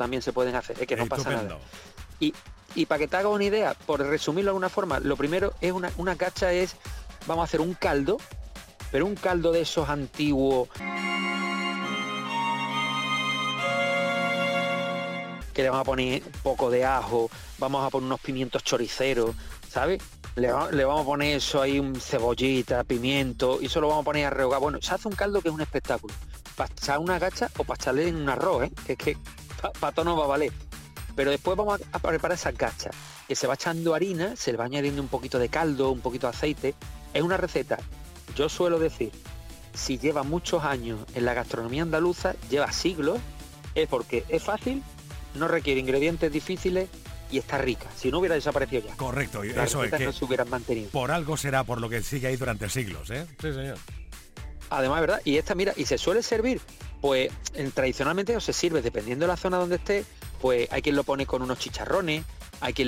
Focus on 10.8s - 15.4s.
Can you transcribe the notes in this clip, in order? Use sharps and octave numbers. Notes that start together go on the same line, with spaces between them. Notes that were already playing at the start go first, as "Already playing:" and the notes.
Already playing: G3 C#4 F4
C#6 F6
C#3 G#3 C4 C6 D#6
A#5 C#6
C6 D#6
C3 F3 A#3 C#5 F5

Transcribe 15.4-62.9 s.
que le vamos a poner un poco de ajo, vamos a poner unos pimientos choriceros, ¿sabes? Le, vamos a poner eso ahí, un cebollita, pimiento, y eso lo vamos a poner a rehogar. Bueno, se hace un caldo que es un espectáculo. Para echar una gacha o para echarle en un arroz, ¿eh? que es que para todo no va a valer. Pero después vamos a, preparar esa gacha que se va echando harina, se le va añadiendo un poquito de caldo, un poquito de aceite. Es una receta, yo suelo decir, si lleva muchos años en la gastronomía andaluza, lleva siglos, es porque es fácil, no requiere ingredientes difíciles y está rica. Si no hubiera desaparecido ya. Correcto, y eso es que no se hubieran mantenido. Por algo será por lo que sigue ahí durante siglos, ¿eh? Sí, señor. Además, ¿verdad? Y esta, mira, y se suele servir, pues tradicionalmente o se sirve, dependiendo de la zona donde esté, pues hay quien lo pone con unos chicharrones, hay quien